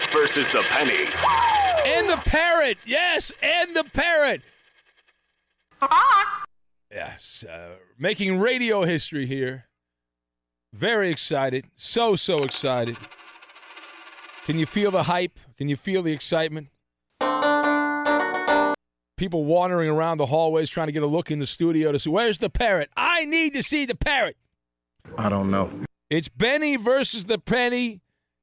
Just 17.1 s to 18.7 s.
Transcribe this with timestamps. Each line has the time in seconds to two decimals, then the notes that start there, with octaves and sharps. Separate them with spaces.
17.21 D3 A3 C4
17.42 D4
17.63 D3 A3 D4
18.05 D3 F#3 A#3 D4
18.20 F#4
18.34 F#4
18.48 C3 G3 A#3 D4